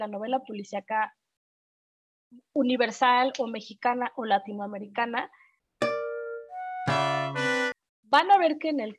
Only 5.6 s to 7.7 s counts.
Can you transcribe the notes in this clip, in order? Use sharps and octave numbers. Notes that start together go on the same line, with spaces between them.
A#4 D5
F#5
C#3 F4 D5 E5
C4 D4 B4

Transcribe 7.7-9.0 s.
van a ver que en el